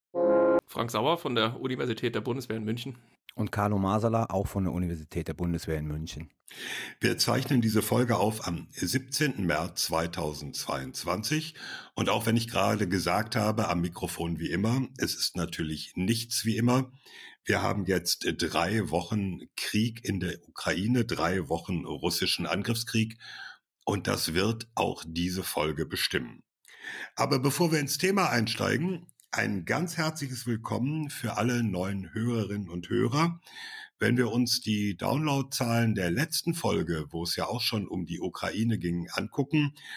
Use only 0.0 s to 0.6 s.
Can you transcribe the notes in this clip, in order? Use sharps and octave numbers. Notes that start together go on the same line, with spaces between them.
C#3 F3 G#3 C#4 E4